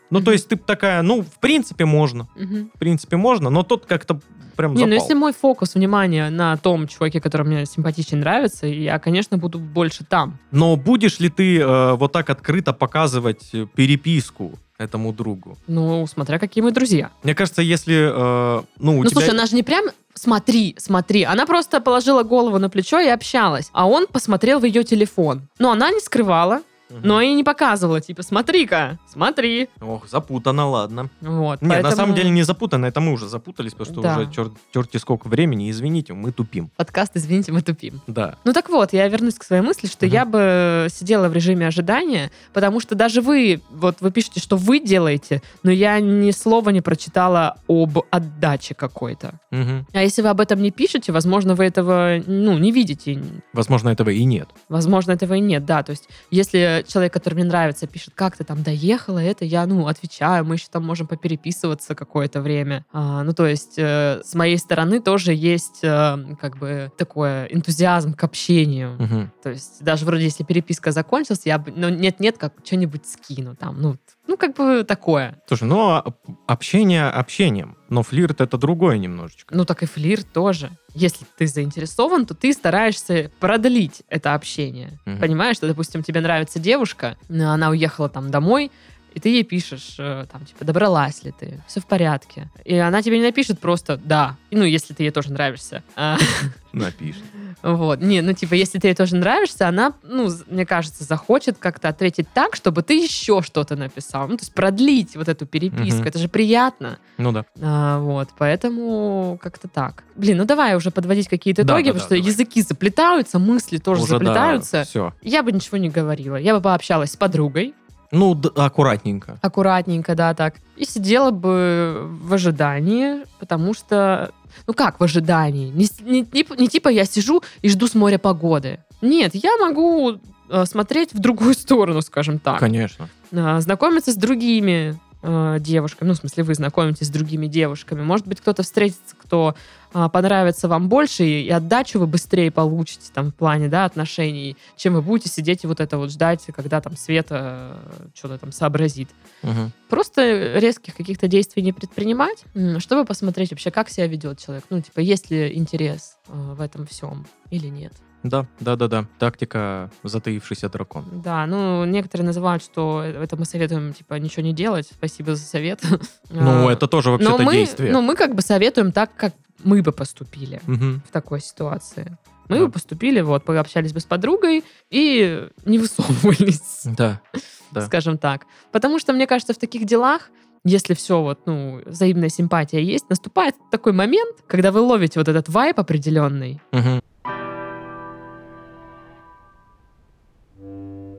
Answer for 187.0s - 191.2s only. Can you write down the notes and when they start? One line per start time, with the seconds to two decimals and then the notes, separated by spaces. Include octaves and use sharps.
187.25 B2 E3 G3 B5 D6 G6
190.51 G2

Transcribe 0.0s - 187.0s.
Ну, то Мгм. есть ты такая, ну, в принципе, можно. Мгм. В принципе, можно, но тот как-то прям Не, ну запал. если мой фокус внимания на том чуваке, который мне симпатичен, нравится, я, конечно, буду больше там. Но будешь ли ты э, вот так открыто показывать переписку этому другу? Ну, смотря какие мы друзья. Мне кажется, если, э, ну, у ну, тебя... слушай, она же не прям смотри, смотри. Она просто положила голову на плечо и общалась. А он посмотрел в ее телефон. Но она не скрывала, Но и не показывала. Типа, смотри-ка, смотри. Ох, запутано, ладно. Вот. Не, на поэтому самом деле не запутано, это мы уже запутались, потому что Да. уже чер- черти сколько времени, извините, мы тупим. Подкаст, извините, мы тупим. Да. Ну так вот, я вернусь к своей мысли, что Мгм. я бы сидела в режиме ожидания, потому что даже вы, вот вы пишете, что вы делаете, но я ни слова не прочитала об отдаче какой-то. Мгм. А если вы об этом не пишете, возможно, вы этого, ну, не видите. Возможно, этого и нет. Возможно, этого и нет, да. То есть, если человек, который мне нравится, пишет, как ты там доехала, это я, ну, отвечаю, мы еще там можем попереписываться какое-то время. А, ну, то есть э, с моей стороны тоже есть э, как бы такой энтузиазм к общению. Мгм. То есть даже вроде если переписка закончилась, я бы, ну, нет-нет, как что-нибудь скину там, ну, ну, как бы такое. Слушай, ну, а общение общением, но флирт это другое немножечко. Ну, так и флирт тоже. Если ты заинтересован, то ты стараешься продлить это общение. Мгм. Понимаешь, что, допустим, тебе нравится девушка, но она уехала там домой, и ты ей пишешь, э, там, типа, добралась ли ты, все в порядке. И она тебе не напишет просто «да», ну, если ты ей тоже нравишься. А, Напишет. Вот. Не, ну, типа, если ты ей тоже нравишься, она, ну, мне кажется, захочет как-то ответить так, чтобы ты еще что-то написал. Ну, то есть продлить вот эту переписку. Это же приятно. Ну да. А, вот, поэтому как-то так. Блин, ну давай уже подводить какие-то Да, итоги, да, потому да, что давай. языки заплетаются, мысли тоже заплетаются. все. Я бы ничего не говорила. Я бы пообщалась с подругой, Ну, д- аккуратненько. аккуратненько, да, так, и сидела бы в ожидании, потому что... Ну как в ожидании? Не, не- не- не типа я сижу и жду с моря погоды. Нет, я могу э, смотреть в другую сторону, скажем так. Конечно. А, знакомиться с другими э, девушками. Ну, в смысле, вы знакомитесь с другими девушками. Может быть, кто-то встретится, кто а, понравится вам больше, и, и отдачу вы быстрее получите там в плане, да, отношений, чем вы будете сидеть и вот это вот ждать, когда там Света э, что-то там сообразит. Мгм. Просто резких каких-то действий не предпринимать, чтобы посмотреть вообще, как себя ведет человек. Ну, типа, есть ли интерес э, в этом всем или нет. Да, да, да, да. Тактика затаившийся дракон. Да, ну, некоторые называют, что это мы советуем, типа, ничего не делать. Спасибо за совет. Ну, А, это тоже вообще-то мы, действие. но мы как бы советуем так, как мы бы поступили Мгм. в такой ситуации. Мы Да. бы поступили, вот, пообщались бы с подругой и не высовывались, Да. Да. скажем так. Потому что, мне кажется, в таких делах, если все вот, ну, взаимная симпатия есть, наступает такой момент, когда вы ловите вот этот вайп определенный, Мгм.